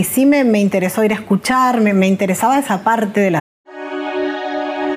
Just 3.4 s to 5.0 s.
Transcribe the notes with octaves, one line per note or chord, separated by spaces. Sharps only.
D4 F#4 D#5 F#5 G#5 A#5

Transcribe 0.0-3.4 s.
Y sí me, me interesó ir a escuchar, me, me interesaba esa parte de la